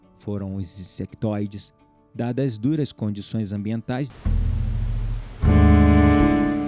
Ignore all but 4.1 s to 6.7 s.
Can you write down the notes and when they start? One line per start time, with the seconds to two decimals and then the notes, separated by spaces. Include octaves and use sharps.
4.25 E1 A2
5.42 D#2 G#2 D3 G#3 A3
6.19 C4 E4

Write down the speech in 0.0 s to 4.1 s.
foram os insectoides, dadas as duras condições ambientais